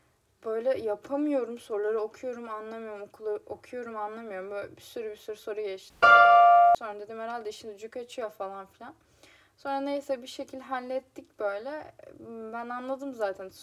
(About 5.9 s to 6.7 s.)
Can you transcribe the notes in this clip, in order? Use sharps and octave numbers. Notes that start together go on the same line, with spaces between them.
D5 F5 D6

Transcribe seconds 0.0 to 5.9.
Böyle yapamıyorum soruları okuyorum anlamıyorum okulu okuyorum anlamıyorum. Böyle bir sürü bir sürü soru geçti.